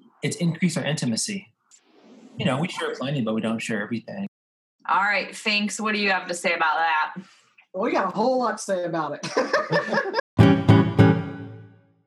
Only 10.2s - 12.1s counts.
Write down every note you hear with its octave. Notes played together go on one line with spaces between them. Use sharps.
A2 E3 G3 C#4
A2 E3 G3 C#4
A2 E3 G3 C#4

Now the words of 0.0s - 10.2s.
it's increased our intimacy. You know, we share plenty, but we don't share everything. All right, Finks, what do you have to say about that? Well, we got a whole lot to say about it.